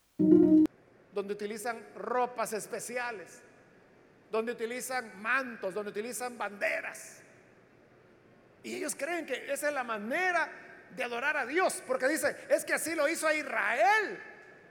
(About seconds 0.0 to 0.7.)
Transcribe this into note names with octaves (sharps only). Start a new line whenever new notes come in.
F#3 D#4
F4
D#4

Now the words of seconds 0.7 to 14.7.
donde utilizan ropas especiales, donde utilizan mantos, donde utilizan banderas. Y ellos creen que esa es la manera de adorar a Dios, porque dice, es que así lo hizo a Israel.